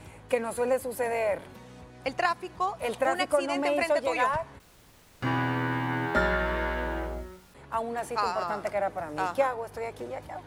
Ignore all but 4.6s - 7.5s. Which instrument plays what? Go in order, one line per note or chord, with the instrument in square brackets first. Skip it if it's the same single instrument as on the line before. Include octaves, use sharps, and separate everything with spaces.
[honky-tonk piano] G1 [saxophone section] E2 [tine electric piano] B2 C4
[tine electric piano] A#1 D#5 [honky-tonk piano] F#3 F6 A6